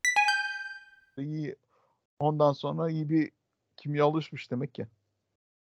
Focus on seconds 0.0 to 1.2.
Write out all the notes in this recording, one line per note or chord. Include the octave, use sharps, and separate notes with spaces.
B6
G#5
G6